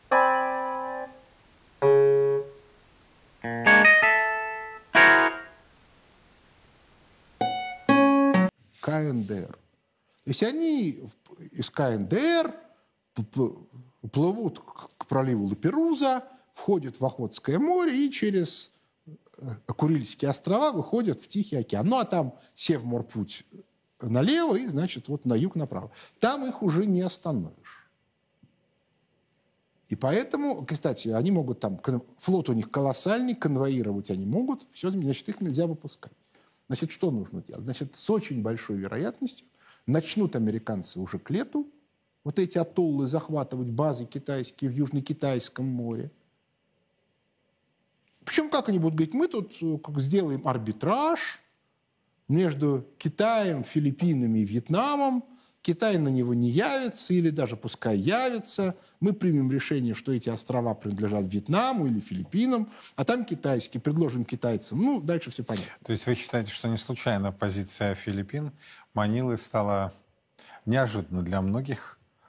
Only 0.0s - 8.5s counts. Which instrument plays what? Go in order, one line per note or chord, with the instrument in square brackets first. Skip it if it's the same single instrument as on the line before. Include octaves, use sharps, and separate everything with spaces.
[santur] C4 D5 G#5 B5
[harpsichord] C#3
[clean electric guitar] A#2
G#3 A#3 D4 C#5
D#5
A4 E5
E4 F#4 G#4 A#4 C5 C#5
[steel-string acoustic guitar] F#5
C#4
F#3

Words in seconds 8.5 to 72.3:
КНДР. То есть они из КНДР плывут к проливу Лаперуза, входят в Охотское море и через э, Курильские острова выходят в Тихий океан. Ну, а там Севморпуть налево и, значит, вот на юг направо. Там их уже не остановишь. И поэтому, кстати, они могут там, флот у них колоссальный, конвоировать они могут, все, значит, их нельзя выпускать. Значит, что нужно делать? Значит, с очень большой вероятностью начнут американцы уже к лету вот эти атоллы захватывать, базы китайские в Южно-Китайском море. Причем как они будут говорить, мы тут э, как сделаем арбитраж между Китаем, Филиппинами и Вьетнамом, Китай на него не явится, или даже пускай явится, мы примем решение, что эти острова принадлежат Вьетнаму или Филиппинам, а там китайские, предложим китайцам. Ну, дальше все понятно. То есть вы считаете, что не случайно позиция Филиппин, Манилы стала неожиданно для многих